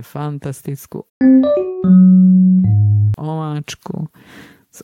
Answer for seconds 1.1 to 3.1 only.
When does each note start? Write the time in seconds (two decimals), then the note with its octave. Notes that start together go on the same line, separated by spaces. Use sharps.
1.21 C4
1.43 D5
1.57 F#4
1.84 F#3
2.64 G#2